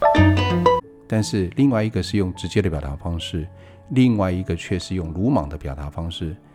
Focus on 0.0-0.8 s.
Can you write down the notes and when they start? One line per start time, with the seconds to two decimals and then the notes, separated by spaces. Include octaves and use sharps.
0.02 D5 E5 A5
0.15 F#2 D4 D#4 A6
0.37 B3 B4
0.50 F3
0.66 B4 B5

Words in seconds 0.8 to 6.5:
但是另外一个是用直接的表达方式，另外一个却是用鲁莽的表达方式，